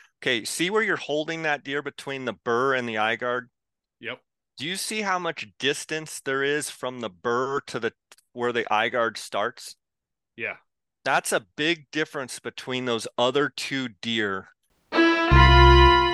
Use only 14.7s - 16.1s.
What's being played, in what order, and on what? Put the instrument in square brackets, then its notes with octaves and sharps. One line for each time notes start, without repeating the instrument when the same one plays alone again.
[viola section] E4
[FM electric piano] C2 [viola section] F4 B5